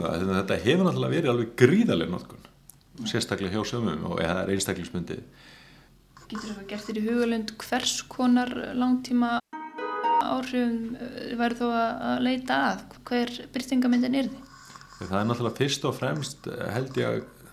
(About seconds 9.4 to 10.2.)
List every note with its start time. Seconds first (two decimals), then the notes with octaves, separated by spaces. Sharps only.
9.53 D#4
9.78 G#4 B4
10.03 D#4 A#5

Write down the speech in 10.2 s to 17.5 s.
áhrifum væri þó að leita að? Hver byrtingamindin er þið? Það er náttúrulega fyrst og fremst held ég